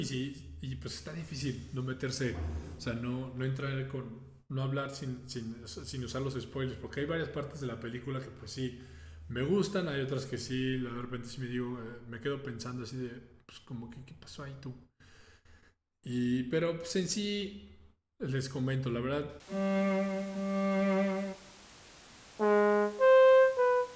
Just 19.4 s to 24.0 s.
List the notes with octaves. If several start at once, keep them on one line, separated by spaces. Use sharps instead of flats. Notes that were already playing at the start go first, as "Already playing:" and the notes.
G3
G3
G#3
C5
B4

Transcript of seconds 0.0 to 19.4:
sí, y pues está difícil no meterse, o sea, no, no entrar con, no hablar sin, sin, sin usar los spoilers, porque hay varias partes de la película que pues sí me gustan, hay otras que sí, de repente sí me digo, eh, me quedo pensando así de, pues como que, ¿qué pasó ahí tú? Y, pero pues en sí, les comento, la verdad,